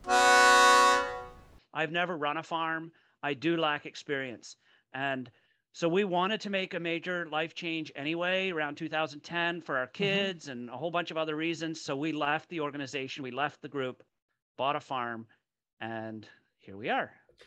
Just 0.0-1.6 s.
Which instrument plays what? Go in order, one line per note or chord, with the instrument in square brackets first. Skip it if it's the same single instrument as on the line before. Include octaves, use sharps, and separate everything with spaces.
[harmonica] B3 C#4 F#4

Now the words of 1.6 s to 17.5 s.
I've never run a farm. I do lack experience, and so we wanted to make a major life change anyway around 2010 for our mm-hmm. kids mm-hmm. and a whole bunch of other reasons. So we left the organization, we left the group, bought a farm, and here we are.